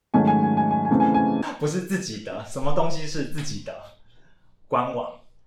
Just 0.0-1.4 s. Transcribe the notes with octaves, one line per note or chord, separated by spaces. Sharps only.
G#2 D#3 F#3 A3 C#4 G#5
G#5
G#5
G#5
G#5
G#5
C#3 E3 A3 C4
G#5
G#5